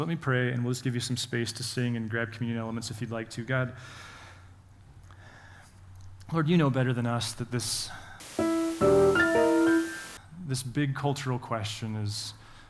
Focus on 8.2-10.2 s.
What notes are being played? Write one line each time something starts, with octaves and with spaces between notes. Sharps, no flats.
E4
E1 D4 G4 E6
E4 F6 A6
A#4 D#5
G6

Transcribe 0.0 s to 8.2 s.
let me pray, and we'll just give you some space to sing and grab communion elements if you'd like to. God, Lord, you know better than us that this,